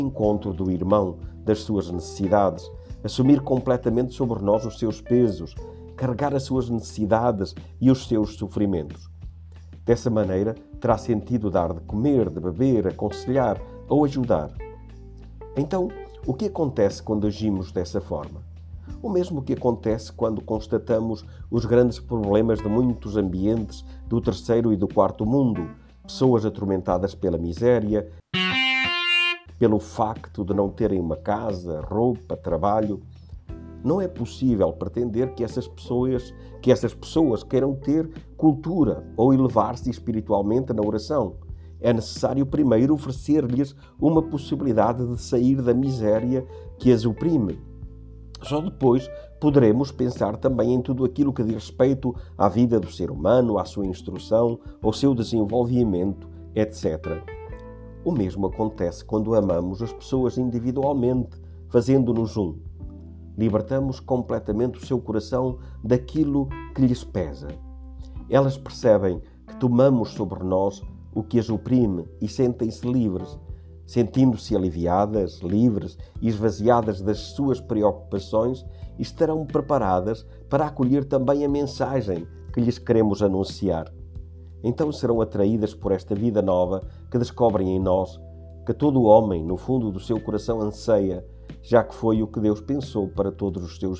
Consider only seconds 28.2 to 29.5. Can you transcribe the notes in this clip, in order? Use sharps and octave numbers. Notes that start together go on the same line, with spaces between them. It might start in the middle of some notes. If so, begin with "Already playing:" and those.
F#3
C4
F4